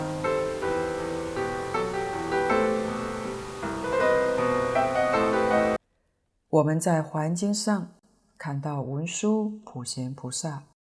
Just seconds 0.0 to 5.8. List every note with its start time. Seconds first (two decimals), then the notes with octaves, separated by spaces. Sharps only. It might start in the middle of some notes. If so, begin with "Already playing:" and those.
Already playing: G2 D#3 C4
0.23 G3 A4 C5
0.62 E2 G4 B4
0.99 E2
1.36 B2 G4
1.74 F#3 A4
1.93 G4
2.12 E2
2.32 G4 B4
2.49 A3 A4 C5
2.88 B2
3.25 G3
3.63 C2
3.84 B4
3.93 C5
4.00 C4 B4 D#5
4.38 B2
4.75 C4 E5 G5
4.95 D#5 F#5
5.13 A2 A4 C5
5.33 G4 B4
5.51 A2 D#5 F#5